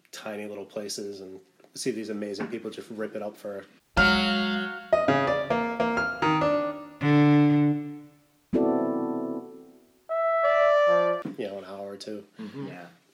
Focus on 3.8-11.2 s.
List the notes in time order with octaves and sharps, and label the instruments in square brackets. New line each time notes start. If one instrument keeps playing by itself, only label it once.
[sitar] F#3 [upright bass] G#3 [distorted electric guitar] F5 [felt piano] F6
[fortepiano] D#5
C#3
D5
A#3
A#3
F6
D#3
D4
[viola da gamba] D3
[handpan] B3 C4 E4 F#4 A4 D5
[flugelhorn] E5
[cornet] D5
[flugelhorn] F3